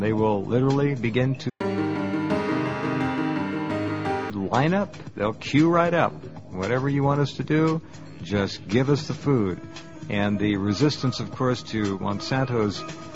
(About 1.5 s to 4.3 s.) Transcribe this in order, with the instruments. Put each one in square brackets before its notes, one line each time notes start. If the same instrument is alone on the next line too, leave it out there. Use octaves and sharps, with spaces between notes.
[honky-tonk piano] G#2 G3
D#3
G2
D#3
F2 G#3
C3 D#3
F2
C3 D#3
F2 C4
D#3
G2
D#3
G#2 D#4
D#3
F2 G4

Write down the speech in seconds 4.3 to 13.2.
line up. They'll queue right up. Whatever you want us to do, just give us the food. And the resistance, of course, to Monsanto's